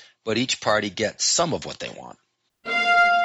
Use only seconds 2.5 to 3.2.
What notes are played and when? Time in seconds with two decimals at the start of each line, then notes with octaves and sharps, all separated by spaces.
2.67 F5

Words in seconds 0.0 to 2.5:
but each party gets some of what they want.